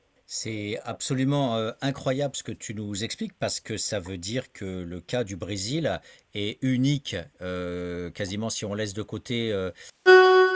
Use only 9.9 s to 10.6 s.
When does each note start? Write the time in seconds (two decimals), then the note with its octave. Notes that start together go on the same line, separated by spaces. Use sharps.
10.07 F#4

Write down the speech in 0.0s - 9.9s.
C'est absolument euh, incroyable ce que tu nous expliques parce que ça veut dire que le cas du Brésil est unique, euh, quasiment si on laisse de côté euh,